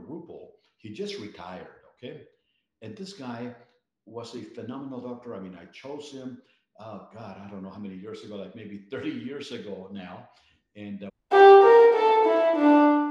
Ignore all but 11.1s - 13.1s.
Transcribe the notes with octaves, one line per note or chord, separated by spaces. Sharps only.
G4
A#4
A4
E4
D4